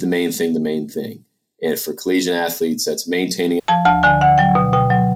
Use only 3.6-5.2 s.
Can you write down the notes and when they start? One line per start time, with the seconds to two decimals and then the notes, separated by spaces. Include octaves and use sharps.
3.68 F3 A5
3.85 D2 A5
4.03 D3 G#5
4.21 D3 F#5
4.38 F#3 G5
4.55 B2
4.73 B2 G5
4.90 F#3